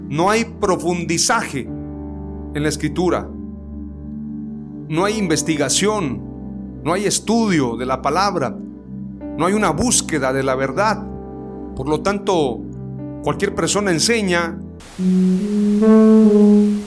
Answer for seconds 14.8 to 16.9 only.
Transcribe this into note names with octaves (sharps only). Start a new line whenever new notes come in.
F#3
G#3
A3
G#3